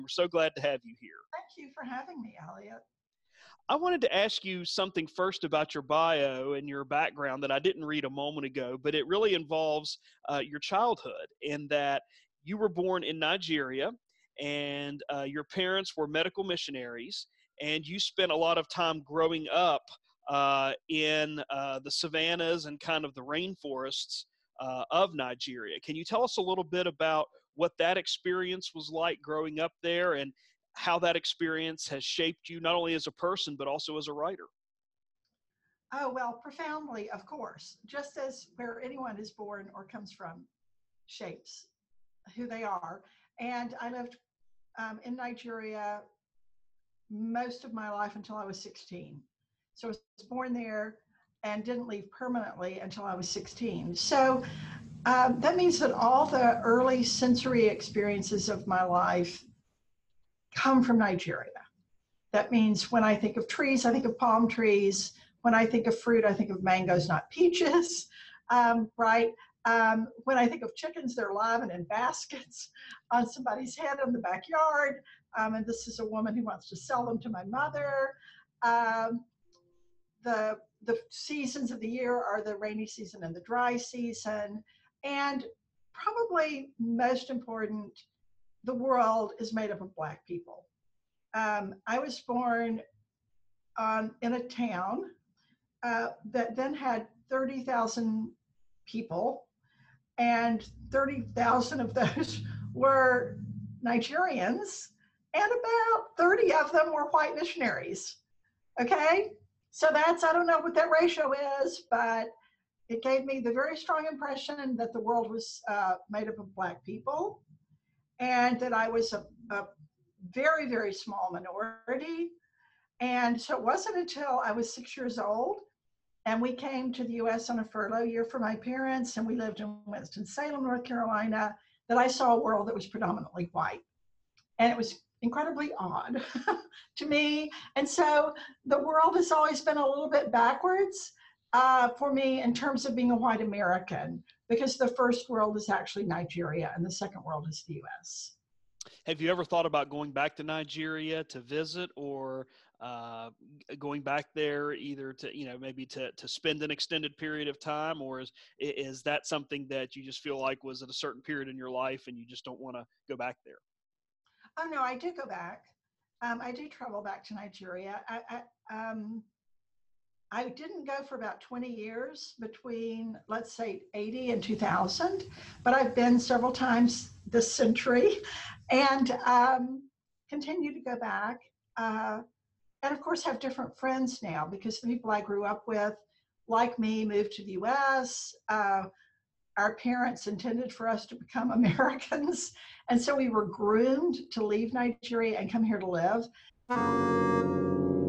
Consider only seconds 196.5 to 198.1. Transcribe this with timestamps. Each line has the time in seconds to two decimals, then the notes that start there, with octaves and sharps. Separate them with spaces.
196.70 B3
196.75 G1 F#2 C#3 F#3 A#3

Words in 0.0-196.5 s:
We're so glad to have you here. Thank you for having me, Eliot. I wanted to ask you something first about your bio and your background that I didn't read a moment ago, but it really involves uh, your childhood in that you were born in Nigeria and uh, your parents were medical missionaries, and you spent a lot of time growing up uh, in uh, the savannas and kind of the rainforests uh, of Nigeria. Can you tell us a little bit about what that experience was like growing up there and how that experience has shaped you not only as a person but also as a writer. Oh well profoundly of course. Just as where anyone is born or comes from shapes who they are. And i lived um, in nigeria most of my life until i was 16 so i was born there and didn't leave permanently until i was 16 so um, that means that all the early sensory experiences of my life come from Nigeria. That means when I think of trees, I think of palm trees. When I think of fruit, I think of mangoes, not peaches, um, right? Um, when I think of chickens, they're live and in baskets on somebody's head in the backyard. Um, and this is a woman who wants to sell them to my mother. Um, the the seasons of the year are the rainy season and the dry season. And probably most important, the world is made up of black people. Um, I was born on, in a town uh, that then had 30,000 people, and 30,000 of those were Nigerians, and about 30 of them were white missionaries. Okay? So that's, I don't know what that ratio is, but it gave me the very strong impression that the world was uh, made up of black people and that I was a, a very, very small minority. And so it wasn't until I was six years old and we came to the US on a furlough year for my parents, and we lived in Winston-Salem, North Carolina, that I saw a world that was predominantly white. And it was incredibly odd to me. And so the world has always been a little bit backwards uh, for me in terms of being a white American, because the first world is actually Nigeria and the second world is the US. Have you ever thought about going back to Nigeria to visit or uh, going back there either to, you know, maybe to, to spend an extended period of time or is, is that something that you just feel like was at a certain period in your life and you just don't want to go back there? Oh no, I do go back. Um, I do travel back to Nigeria. I, I, um, I didn't go for about 20 years between, let's say, 80 and 2000, but I've been several times this century and um, continue to go back. Uh, and of course, have different friends now because the people I grew up with, like me, moved to the US. Uh, our parents intended for us to become Americans. And so we were groomed to leave Nigeria and come here to live.